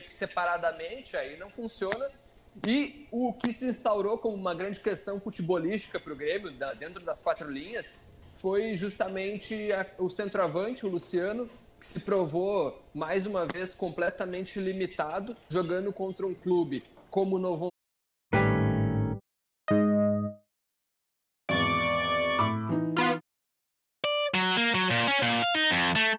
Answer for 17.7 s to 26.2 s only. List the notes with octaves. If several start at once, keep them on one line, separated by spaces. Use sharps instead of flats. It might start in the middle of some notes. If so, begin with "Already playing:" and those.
G#1 A2 D#3 G3 A3 C#4 B4
G#2 D#5
G#1 E2 D5 C#6
A2 B5 D6
E3 D#4
B3 F4
D5
F#3
A#3
F#3
A#2
C#4
A#2
F5
D#4
F2
A3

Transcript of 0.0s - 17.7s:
que separadamente, aí não funciona. E o que se instaurou como uma grande questão futebolística para o Grêmio, dentro das quatro linhas, foi justamente a, o centroavante, o Luciano, que se provou mais uma vez completamente limitado, jogando contra um clube como o Novo